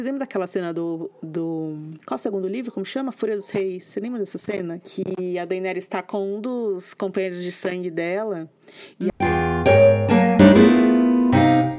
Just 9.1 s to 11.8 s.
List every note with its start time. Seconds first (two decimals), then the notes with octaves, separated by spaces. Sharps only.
9.20 E2 F4 G5
9.66 G#2 A#4 C#5 G5
10.09 F#3 A#3 A#4 G#5 A5
10.39 G3 A3 D4 D#4 C5 C#5
10.55 A3 B3 E4 F4 G#4 A#4
11.32 C3 D#4 F5